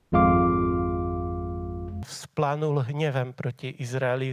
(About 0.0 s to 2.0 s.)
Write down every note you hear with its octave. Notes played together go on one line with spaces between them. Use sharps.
G#1 F2 G#3 F4 F5 D6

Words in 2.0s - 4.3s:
vzplanul hněvem proti Izraeli